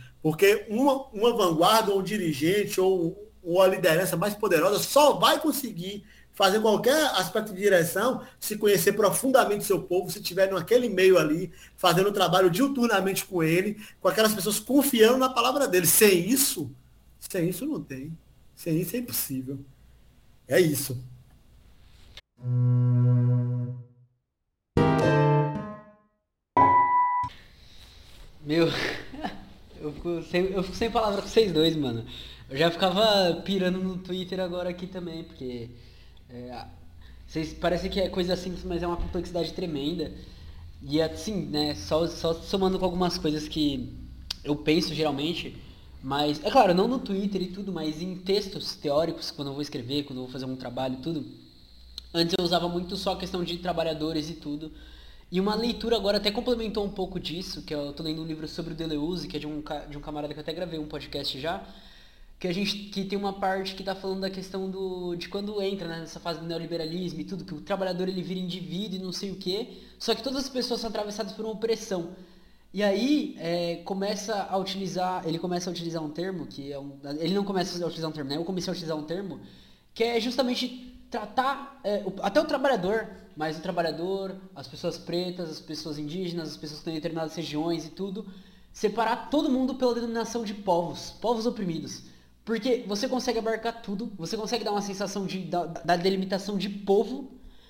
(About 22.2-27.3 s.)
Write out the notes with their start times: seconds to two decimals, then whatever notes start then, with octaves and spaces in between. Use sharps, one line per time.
22.41 B2
24.77 D#3 G#3 C4 E4 G4 A#4
25.01 D3 E4 G4 C5 D#5 A5
25.55 G#3
26.57 G#5 B5